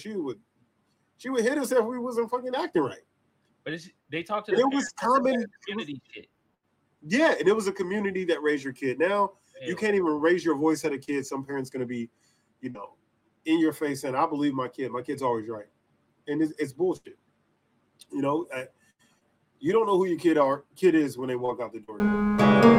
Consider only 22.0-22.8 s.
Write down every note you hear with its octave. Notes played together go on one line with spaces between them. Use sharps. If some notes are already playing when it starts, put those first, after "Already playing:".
Already playing: G#3
C#3 E3 G3 G#3
A#3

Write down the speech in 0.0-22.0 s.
She would she would hit us if we wasn't fucking acting right. But it's, they talked to It was common- community shit. Yeah, and it was a community that raised your kid. Now you can't even raise your voice at a kid. Some parents going to be, you know, in your face and I believe my kid. My kid's always right, and it's, it's bullshit. You know, uh, you don't know who your kid are kid is when they walk out the door.